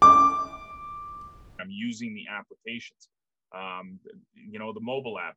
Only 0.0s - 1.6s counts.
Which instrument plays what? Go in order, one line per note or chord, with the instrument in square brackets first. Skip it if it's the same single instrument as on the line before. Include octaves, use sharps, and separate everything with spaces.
[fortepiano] D6